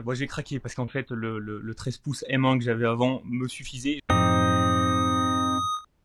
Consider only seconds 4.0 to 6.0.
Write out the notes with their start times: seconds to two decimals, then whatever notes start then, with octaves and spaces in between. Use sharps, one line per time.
4.10 F#2 A2 F3 C4 D#4 G4 D#6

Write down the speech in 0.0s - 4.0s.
Moi, j'ai craqué parce qu'en fait, le, 13 pouces M1 que j'avais avant me suffisait.